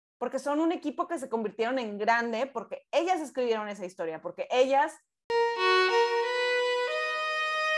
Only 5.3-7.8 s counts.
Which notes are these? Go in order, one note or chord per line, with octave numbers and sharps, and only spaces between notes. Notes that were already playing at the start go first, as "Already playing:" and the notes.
Already playing: A#4
F#4
A#4
B4
D#5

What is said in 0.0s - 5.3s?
porque son un equipo que se convirtieron en grande, porque ellas escribieron esa historia, porque ellas